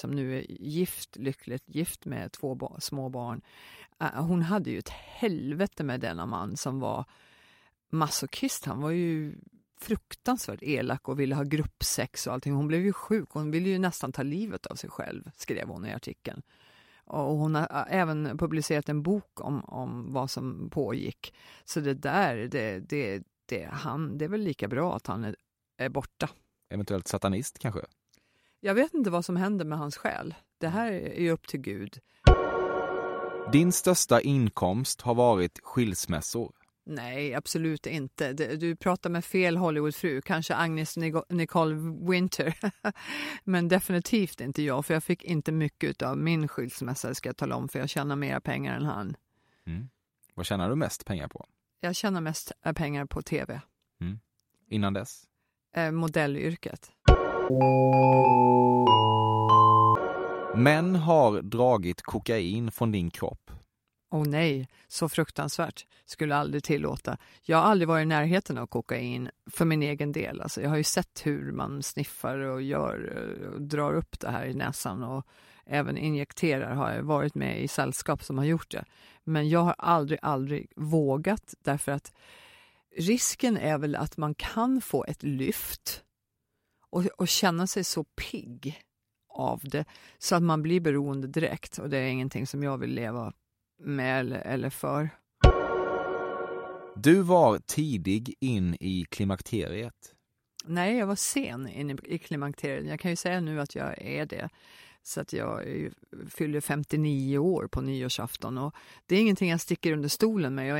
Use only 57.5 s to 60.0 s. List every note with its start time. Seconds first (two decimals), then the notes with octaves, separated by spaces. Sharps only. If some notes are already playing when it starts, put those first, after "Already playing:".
Already playing: C3
57.61 G#5
57.93 G#5
58.03 A5
58.13 G#5
58.25 B2 A5
58.87 A2 B5
59.49 C6